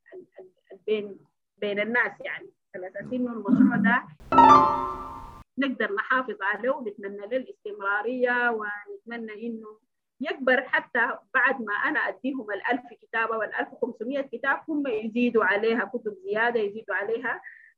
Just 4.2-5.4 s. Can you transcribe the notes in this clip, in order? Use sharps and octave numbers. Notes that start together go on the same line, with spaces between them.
E6
A#5
A5
D6
C6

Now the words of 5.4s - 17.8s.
نقدر نحافظ عليه ونتمنى له الاستمرارية ونتمنى إنه يكبر حتى بعد ما أديهم الألف كتابة والألف وخمسمية كتاب هم يزيدوا عليها كتب زيادة يزيدوا عليها